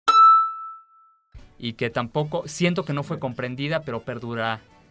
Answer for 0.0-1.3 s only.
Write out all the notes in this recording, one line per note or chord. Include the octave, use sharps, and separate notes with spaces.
E6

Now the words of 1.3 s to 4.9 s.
y que tampoco, siento que no fue comprendida, pero perdurará.